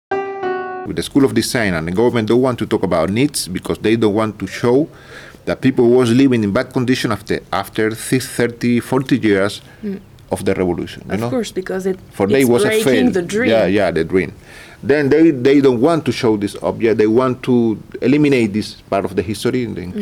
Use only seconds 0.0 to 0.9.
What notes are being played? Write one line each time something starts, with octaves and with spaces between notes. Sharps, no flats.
G4
F#4